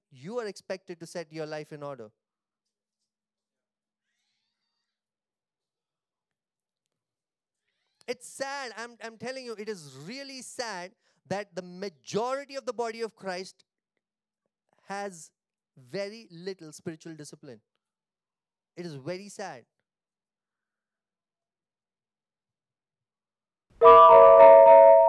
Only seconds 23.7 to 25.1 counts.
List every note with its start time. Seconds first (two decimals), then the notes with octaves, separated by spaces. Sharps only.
23.81 A#4 E5 B5 D6
24.09 C#5 E5 A#5
24.37 C#5 E5 A#5
24.66 C#5 E5 A#5